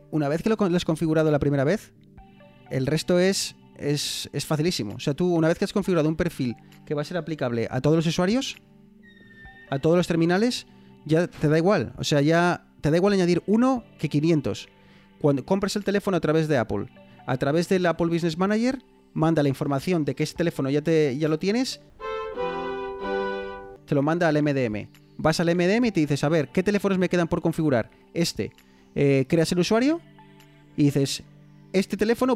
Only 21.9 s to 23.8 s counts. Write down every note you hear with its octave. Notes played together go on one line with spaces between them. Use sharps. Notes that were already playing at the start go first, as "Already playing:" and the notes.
A4 C5
F3 C4 G4 B4
G3 D4 G4 B4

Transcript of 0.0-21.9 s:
una vez que lo, lo has configurado la primera vez, el resto es, es, es facilísimo. O sea, tú una vez que has configurado un perfil que va a ser aplicable a todos los usuarios, a todos los terminales, ya te da igual. O sea, ya te da igual añadir uno que 500. Cuando compras el teléfono a través de Apple, a través del Apple Business Manager, manda la información de que ese teléfono ya, te, ya lo tienes,